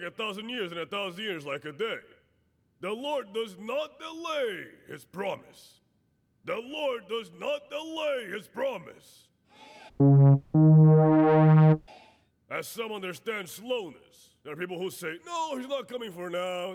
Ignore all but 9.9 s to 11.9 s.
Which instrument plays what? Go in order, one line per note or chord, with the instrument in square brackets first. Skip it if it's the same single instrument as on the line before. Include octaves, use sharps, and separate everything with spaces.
[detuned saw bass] C#3
D#3